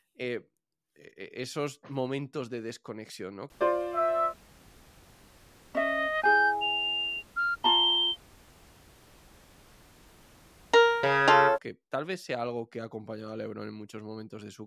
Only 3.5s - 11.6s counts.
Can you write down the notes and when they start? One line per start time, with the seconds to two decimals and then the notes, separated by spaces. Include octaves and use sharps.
3.61 F4 C5 D5
3.95 E5
5.75 C#4 D#5 E5
6.23 E4 G#4 G#5 G6
6.61 F7
7.36 F6
7.64 F4 A5 A#5 G7
10.73 A#4
11.03 C#3
11.28 F4 A4